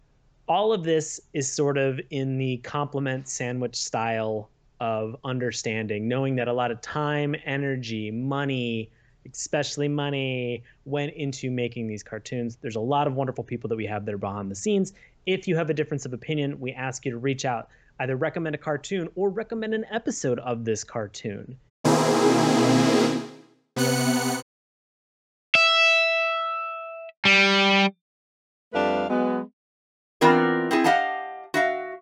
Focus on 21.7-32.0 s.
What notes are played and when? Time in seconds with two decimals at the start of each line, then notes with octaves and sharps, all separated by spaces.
21.84 B2 D#3 A#3 C4 E4 G#4
23.76 C3 B3 F#6 C#7
25.55 E5
27.25 G3
28.74 F2 G3 A3 D4 B4 F5
29.09 F#3 G#3 B3
30.21 E3 B3 C4 F4 A#4 D5
30.71 C4 E4 G#4
30.84 G4 D#5 F5 F#5 A5
31.54 F#4 E5 F5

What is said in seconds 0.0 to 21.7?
all of this is sort of in the compliment sandwich style of understanding, knowing that a lot of time, energy, money, especially money, went into making these cartoons. There's a lot of wonderful people that we have that are behind the scenes. If you have a difference of opinion, we ask you to reach out, either recommend a cartoon or recommend an episode of this cartoon.